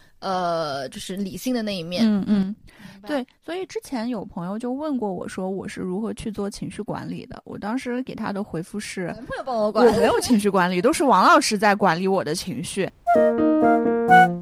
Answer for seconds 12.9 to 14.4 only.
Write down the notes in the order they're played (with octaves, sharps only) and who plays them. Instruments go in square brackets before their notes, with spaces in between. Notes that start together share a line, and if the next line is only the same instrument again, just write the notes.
[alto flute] F5
[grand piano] A#3 [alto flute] D#5
[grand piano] D#4
[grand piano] A#3 [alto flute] F5
[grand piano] A#3
[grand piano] F3 [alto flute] F#5